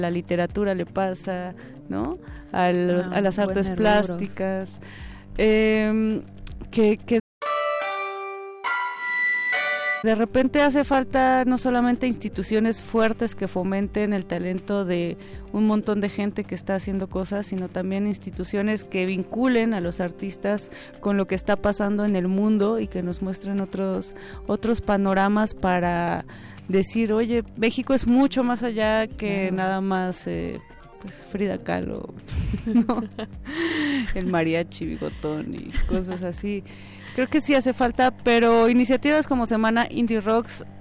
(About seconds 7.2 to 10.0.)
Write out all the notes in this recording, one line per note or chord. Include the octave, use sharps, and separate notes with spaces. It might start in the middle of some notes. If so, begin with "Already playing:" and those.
D5 E5
G4
B5 C6 F6
B6
D5 D#5 F#5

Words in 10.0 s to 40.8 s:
de repente hace falta no solamente instituciones fuertes que fomenten el talento de un montón de gente que está haciendo cosas, sino también instituciones que vinculen a los artistas con lo que está pasando en el mundo y que nos muestren otros, otros panoramas para decir, oye, México es mucho más allá que Claro. nada más... eh, pues Frida Kahlo, ¿no? el mariachi bigotón y cosas así. Creo que sí hace falta, pero iniciativas como Semana Indie Rocks